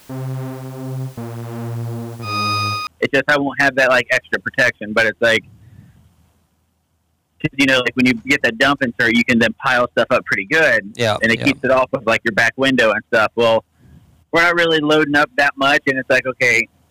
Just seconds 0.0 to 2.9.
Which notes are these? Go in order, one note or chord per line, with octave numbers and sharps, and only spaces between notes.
C3
A#2
A#2
G#2 D#6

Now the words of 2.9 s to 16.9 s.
It's just I won't have that like extra protection, but it's like because you know, like when you get that dump insert, you can then pile stuff up pretty good, Yeah. and it yeah. keeps it off of like your back window and stuff. Well, we're not really loading up that much, and it's like okay,